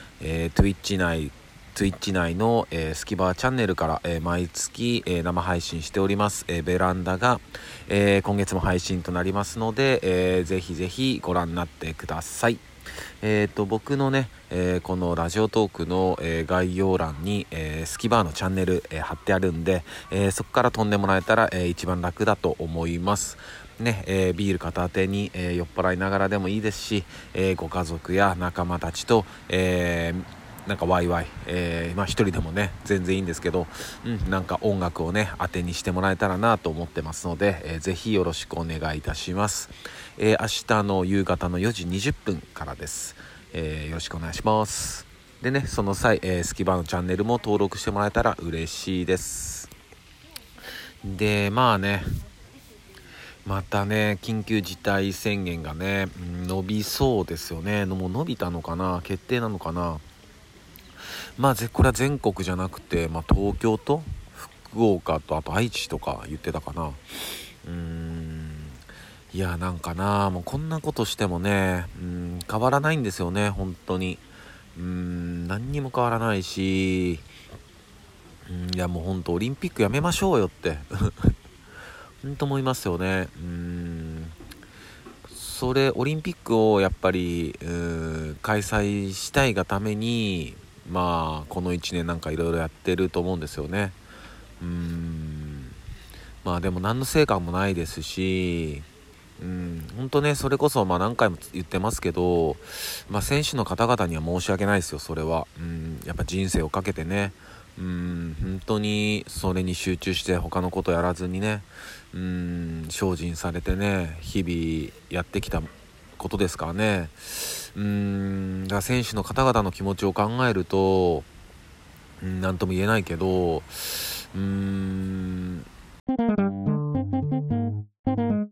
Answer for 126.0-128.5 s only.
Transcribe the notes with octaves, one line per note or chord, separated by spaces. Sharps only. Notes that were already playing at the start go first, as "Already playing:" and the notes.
C4
A#3
G#3
G2 G3
D3 G#3
G2 C4
C4
D3
C4
G#2 A#3
G#2 C4
A#3
G#3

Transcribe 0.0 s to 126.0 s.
えー Twitch 内、Twitch 内の、えースキバーチャンネルから、えー毎月、えー生配信しております、えーベランダが、えー今月も配信となりますので、えーぜひぜひご覧になってください。えー、と僕のね、えーこのラジオトークの、えー概要欄に、えースキバーのチャンネル、えー貼ってあるんで、えーそこから飛んでもらえたら、えー一番楽だと思います。ね、えービール片手に、えー酔っ払いながらでもいいですし、えーご家族や仲間たちと、えーなんかワイワイ、えーまあ一人でもね、全然いいんですけど、うん、なんか音楽をね、当てにしてもらえたらなと思ってますので、えーぜひよろしくお願いいたします。えー明日の夕方の4時20分からです。えーよろしくお願いします。でね、その際、えースキバのチャンネルも登録してもらえたら嬉しいです。で、まあね、またね、緊急事態宣言がね、伸びそうですよね。もう伸びたのかな？決定なのかな？まあ、ぜこれは全国じゃなくて、まあ、東京と福岡とあと愛知とか言ってたかな。うーん。いや、なんかな、もうこんなことしてもね、うん、変わらないんですよね、本当に。うーん、何にも変わらないし、うん、いや、もう本当オリンピックやめましょうよって。本当思いますよね。うん。それ、オリンピックをやっぱり、開催したいがために、まあ、この1年なんかいろいろやってると思うんですよね。うん。まあでも何の成果もないですし、うん、本当ね、それこそ、まあ何回も言ってますけど、まあ選手の方々には申し訳ないですよ、それは。うん、やっぱ人生をかけてね、うん、本当にそれに集中して他のことやらずにね、うん、精進されてね、日々やってきたことですからね。うーん、だ選手の方々の気持ちを考えると、うん、なんとも言えないけど、うーん、